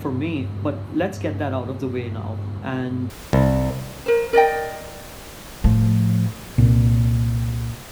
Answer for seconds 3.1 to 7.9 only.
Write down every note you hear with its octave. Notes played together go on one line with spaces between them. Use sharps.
C2
A#4 C5
A#4 D5 D#5 G5
A2 F3
C2 A#2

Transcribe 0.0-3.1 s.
for me. But let's get that out of the way now. And